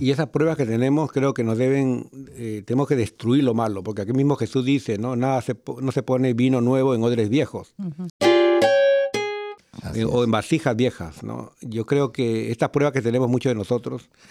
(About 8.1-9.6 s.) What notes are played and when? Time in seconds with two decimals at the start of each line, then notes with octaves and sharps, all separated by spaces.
8.21 F4 G4 G#4 D5
8.62 C#5 G5
9.14 G#4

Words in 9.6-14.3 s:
eh, o en vasijas viejas, ¿no? Yo creo que estas pruebas que tenemos muchos de nosotros,